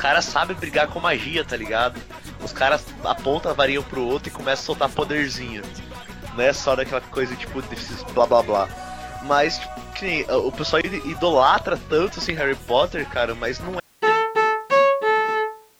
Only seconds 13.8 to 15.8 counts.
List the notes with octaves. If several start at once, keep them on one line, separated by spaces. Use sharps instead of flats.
A4
A4
C#5
A4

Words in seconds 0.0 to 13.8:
caras sabem brigar com magia, tá ligado? Os caras apontam a varinha pro outro e começam a soltar poderzinho. Não é só daquela coisa, tipo, desses blá blá blá. Mas, tipo, que nem, o pessoal id- idolatra tanto assim Harry Potter, cara, mas não